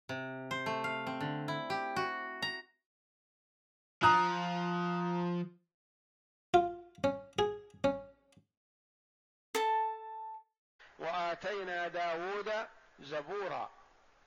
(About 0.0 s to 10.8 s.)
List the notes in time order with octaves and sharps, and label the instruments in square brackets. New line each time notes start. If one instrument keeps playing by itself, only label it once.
[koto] C3
C5
A3
F5
C4
D3
E4
G4
F#4
A#5
[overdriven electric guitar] F3 [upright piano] A#5 D#6 F#6
[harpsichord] F4
C#4
G#4
C#4
[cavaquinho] A4 A5